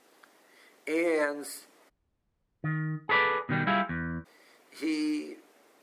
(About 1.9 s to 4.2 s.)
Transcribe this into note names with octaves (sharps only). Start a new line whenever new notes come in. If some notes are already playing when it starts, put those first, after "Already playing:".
D#3
G#4 A4 B4 C#5 D5
B2 D#3 G3
G3 E4 F4 G#4
E2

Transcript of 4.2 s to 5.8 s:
he